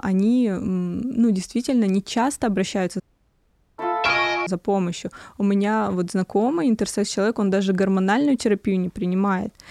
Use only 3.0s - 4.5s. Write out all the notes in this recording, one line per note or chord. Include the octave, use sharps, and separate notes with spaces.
E4 F4 A4
D#5 E5 G#5 C#6 F6 D7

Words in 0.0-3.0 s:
они, ну, действительно не часто обращаются